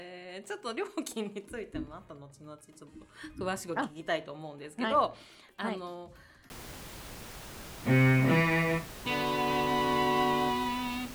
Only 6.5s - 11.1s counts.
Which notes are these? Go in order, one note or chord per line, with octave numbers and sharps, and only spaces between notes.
C3
E3
D3 B3 F#4 B5